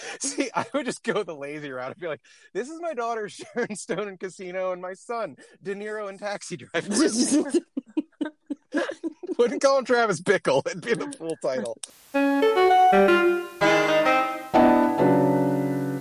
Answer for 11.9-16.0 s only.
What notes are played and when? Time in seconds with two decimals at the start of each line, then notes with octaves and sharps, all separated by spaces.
12.15 C#4
12.42 A4
12.56 F#4
12.70 F#5
12.93 G3
13.08 F4
13.61 D#3 G#3 D4 E4
13.88 D#4
14.05 C4 D#5
14.54 B3 D4 E4 D#5 F#5 A5
14.98 C#3 F#3 D4 B4 A5